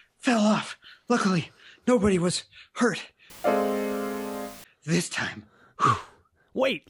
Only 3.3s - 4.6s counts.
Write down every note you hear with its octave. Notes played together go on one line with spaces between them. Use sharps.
G#3 C4 A4 D5 F5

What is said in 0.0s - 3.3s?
fell off. Luckily, nobody was hurt